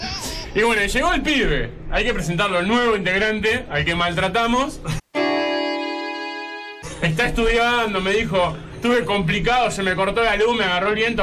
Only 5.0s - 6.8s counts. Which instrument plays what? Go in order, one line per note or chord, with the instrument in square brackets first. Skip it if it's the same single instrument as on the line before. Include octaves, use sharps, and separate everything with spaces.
[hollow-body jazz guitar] D4 E4 F#4 [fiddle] G#4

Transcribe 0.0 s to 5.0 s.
Y bueno, llegó el pibe. Hay que presentarlo, el nuevo integrante, al que maltratamos.